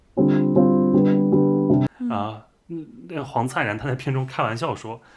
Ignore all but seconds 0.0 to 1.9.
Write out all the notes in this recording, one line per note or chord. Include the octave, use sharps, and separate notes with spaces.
D3 G3 C4 F4
D3 G3 C4 F4
D3 G3 B3
D3 G3 B3
C3 G3 D4